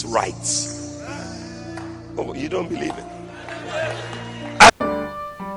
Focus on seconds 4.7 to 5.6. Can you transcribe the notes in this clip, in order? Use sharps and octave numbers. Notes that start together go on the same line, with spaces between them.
D2 D3 G3 D5
G3